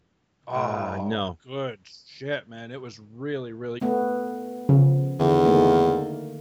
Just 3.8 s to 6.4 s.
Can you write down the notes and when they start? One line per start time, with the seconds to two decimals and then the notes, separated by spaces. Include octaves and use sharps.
3.81 A3 B3
4.69 C#3 F3
5.19 E2 D3 D#3
5.45 D#3 A3 A#3